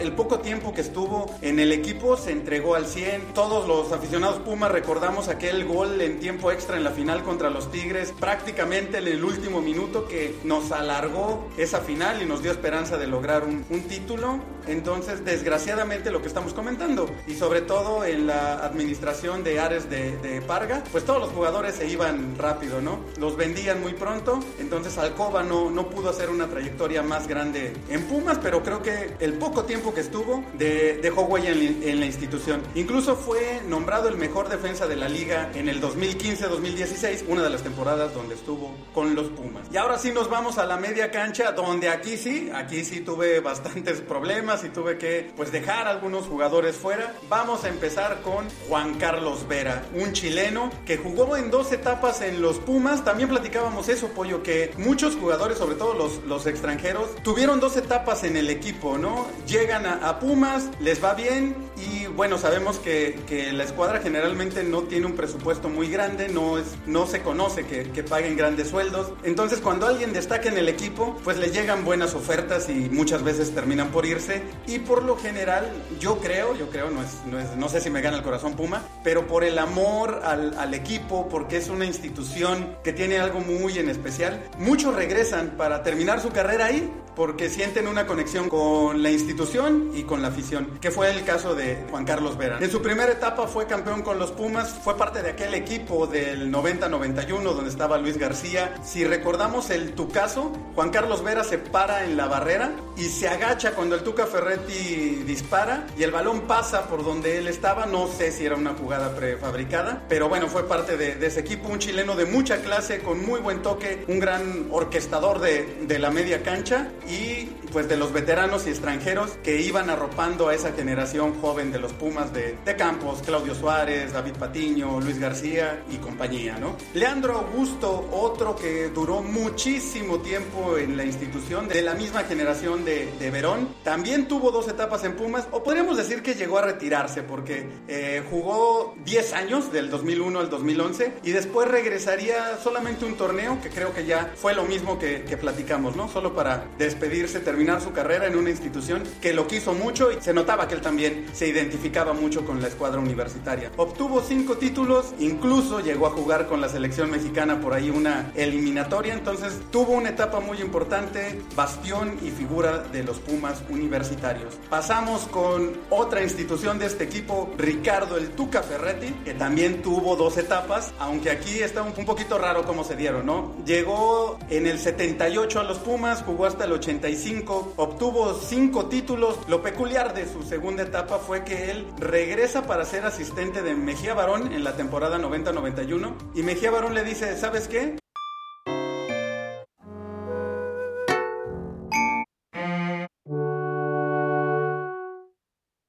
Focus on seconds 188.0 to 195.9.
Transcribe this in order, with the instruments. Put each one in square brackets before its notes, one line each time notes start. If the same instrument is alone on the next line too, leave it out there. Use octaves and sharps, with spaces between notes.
[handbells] D6
[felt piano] C#3 D#4 E5 [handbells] F#4 [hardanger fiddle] C5
[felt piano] A#2 [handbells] D5 D7
[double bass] F#2 G#3
[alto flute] B4
[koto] F#4 A4
[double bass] F1 D2
[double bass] A#3 D4 [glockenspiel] A5 C#7 D7
[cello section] F3
[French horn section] D3 [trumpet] F#4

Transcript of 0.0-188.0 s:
El poco tiempo que estuvo en el equipo se entregó al 100. Todos los aficionados Pumas recordamos aquel gol en tiempo extra en la final contra los Tigres, prácticamente en el último minuto que nos alargó esa final y nos dio esperanza de lograr un, título. Entonces, desgraciadamente lo que estamos comentando, y sobre todo en la administración de Ares de, de Parga, pues todos los jugadores se iban rápido, ¿no? Los vendían muy pronto, entonces Alcoba no, no pudo hacer una trayectoria más grande en Pumas, pero creo que el poco tiempo que estuvo dejó huella en, la institución. Incluso fue nombrado el mejor defensa de la liga en el 2015-2016, una de las temporadas donde estuvo con los Pumas. Y ahora sí nos vamos a la media cancha, donde aquí sí, aquí sí tuve bastantes problemas y tuve que pues dejar algunos jugadores fuera. Vamos a empezar con Juan Carlos Vera, un chileno que jugó en dos etapas en los Pumas. También platicábamos eso, Pollo, que muchos jugadores, sobre todo los los, extranjeros, tuvieron dos etapas en el equipo, ¿no? Llegan a, Pumas, les va bien y bueno, sabemos que, que, la escuadra generalmente no tiene un presupuesto muy grande, no, es, no se conoce que, que paguen grandes sueldos. Entonces cuando alguien destaca en el equipo, pues le llegan buenas ofertas y muchas veces terminan por irse. Y por lo general, yo creo, yo creo, no, es, no, es, no sé si me gana el corazón Puma, pero por el amor al, al equipo, porque es una institución que tiene algo muy en especial, muchos regresan para terminar su carrera ahí porque sienten una conexión con la institución y con la afición, que fue el caso de Juan Carlos Vera. En su primera etapa fue campeón con los Pumas, fue parte de aquel equipo del 90-91 donde estaba Luis García. Si recordamos el Tucaso, Juan Carlos Vera se para en la barrera y se agacha cuando el Tuca Ferretti dispara y el balón pasa por donde él estaba. No sé si era una jugada prefabricada, pero bueno, fue parte de, ese equipo, un chileno de mucha clase, con muy buen toque, un gran orquestador de, de la media cancha y pues de los veteranos y extranjeros que iban arropando a esa generación joven de los Pumas de, de Campos, Claudio Suárez, David Patiño, Luis García y compañía, ¿no? Leandro Augusto, otro que duró muchísimo tiempo en la institución, de la misma generación de, de Verón, también tuvo dos etapas en Pumas, o podríamos decir que llegó a retirarse porque eh, jugó 10 años, del 2001 al 2011, y después regresaría solamente un torneo, que creo que ya fue lo mismo que, que platicamos, ¿no? Solo para despedirse, terminar su carrera en una institución que lo quiso mucho y se notaba que él también se identificaba mucho con la escuadra universitaria. Obtuvo cinco títulos, incluso llegó a jugar con la selección mexicana por ahí una eliminatoria, entonces tuvo una etapa muy importante, bastión y figura de los Pumas universitarios. Pasamos con otra institución de este equipo, Ricardo el Tuca Ferretti, que también tuvo dos etapas, aunque aquí está un, un poquito raro cómo se dieron, ¿no? Llegó en el 78 a los Pumas, jugó hasta el 85, obtuvo cinco títulos. Lo peculiar de su segunda etapa fue que él regresa para ser asistente de Mejía Barón en la temporada 90-91 y Mejía Barón le dice, ¿sabes qué?